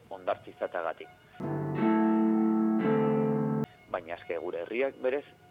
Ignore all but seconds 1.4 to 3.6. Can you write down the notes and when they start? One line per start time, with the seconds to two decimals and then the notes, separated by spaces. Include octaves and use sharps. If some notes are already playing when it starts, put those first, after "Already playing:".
Already playing: G2 D3 F#3 B3 E4
1.75 F#3 A3 E4
2.79 E2 D3 A3 C4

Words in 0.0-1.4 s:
ondartzi izatagatik.